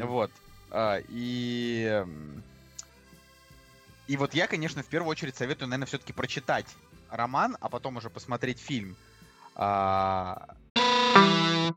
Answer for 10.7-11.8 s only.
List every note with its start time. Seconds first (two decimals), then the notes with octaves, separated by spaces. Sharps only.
10.77 A#3 B4
11.16 E3 G3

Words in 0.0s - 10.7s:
Вот. Uh, и... И вот я, конечно, в первую очередь советую, наверное, все-таки прочитать роман, а потом уже посмотреть фильм. А,